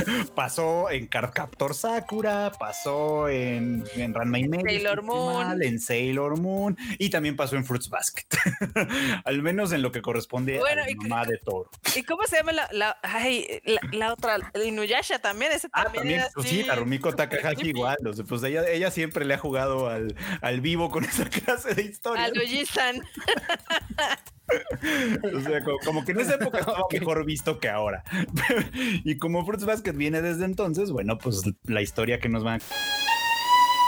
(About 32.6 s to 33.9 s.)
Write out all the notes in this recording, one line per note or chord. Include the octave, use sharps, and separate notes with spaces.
G#5
A#5
B5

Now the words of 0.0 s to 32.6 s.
pasó en Cardcaptor Sakura, pasó en, en Ranma y medio, Sailor Moon. mal, en Sailor Moon y también pasó en Fruits Basket. Al menos en lo que corresponde Bueno, a la mamá de Toro. ¿Y cómo se llama la, la, ay, la, la otra? Inuyasha también. Ese Ah, también, pues sí, la Rumiko Takahashi igual. o sea, pues ella, ella siempre le ha jugado al, al vivo con esa clase de historia. Al Ojisan. O sea, como, como que en esa época estaba mejor visto que ahora. y como Fruits Basket viene desde entonces, bueno, pues la historia que nos van a